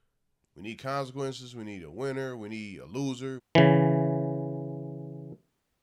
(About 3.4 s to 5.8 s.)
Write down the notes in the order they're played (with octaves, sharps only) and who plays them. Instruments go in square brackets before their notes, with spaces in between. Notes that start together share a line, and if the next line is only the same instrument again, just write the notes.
[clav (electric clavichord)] C#3 E3